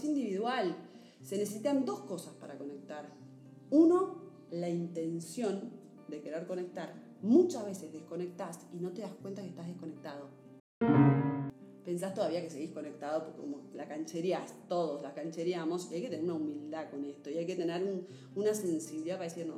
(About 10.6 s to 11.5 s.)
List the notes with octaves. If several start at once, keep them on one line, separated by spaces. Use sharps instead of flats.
A#3
D3
C#3